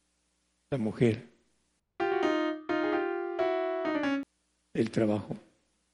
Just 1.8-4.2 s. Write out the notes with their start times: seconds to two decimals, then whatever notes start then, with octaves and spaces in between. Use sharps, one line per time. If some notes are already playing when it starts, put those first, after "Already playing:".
2.00 F4 G4
2.12 F#4
2.23 D#4 F4
2.69 D#4 F4
2.83 G#4
2.92 F4 G4
3.39 E4 F#4
3.85 D#4
3.95 D4
4.03 C#4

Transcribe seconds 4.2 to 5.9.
el trabajo,